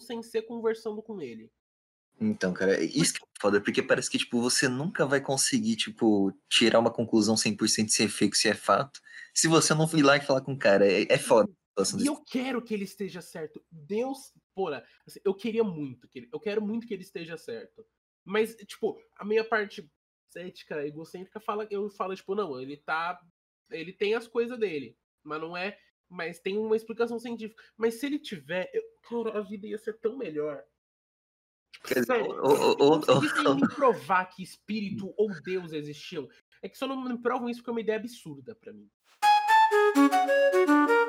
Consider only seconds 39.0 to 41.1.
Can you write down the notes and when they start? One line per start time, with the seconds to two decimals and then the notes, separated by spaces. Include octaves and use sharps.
39.23 G#5
39.48 A5
39.71 G#4
39.95 C#4
40.12 F#5
40.27 C#5
40.53 F#4
40.67 D4
40.88 A#4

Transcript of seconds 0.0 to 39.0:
sem ser conversando com ele. Então, cara, é isso que é foda, porque parece que, tipo, você nunca vai conseguir, tipo, tirar uma conclusão 100% se é fake, se é fato, se você não ir lá e falar com o cara, é, é foda. E eu quero que ele esteja certo. Deus, porra, assim, eu queria muito que ele, eu quero muito que ele esteja certo. Mas, tipo, a minha parte cética, egocêntrica, fala, eu falo, tipo, não, ele tá, ele tem as coisas dele, mas não é, mas tem uma explicação científica. Mas se ele tiver, eu, cara, a vida ia ser tão melhor Sério, ou, me provar que espírito ou Deus existiam. É que só não me provam isso porque é uma ideia absurda para mim.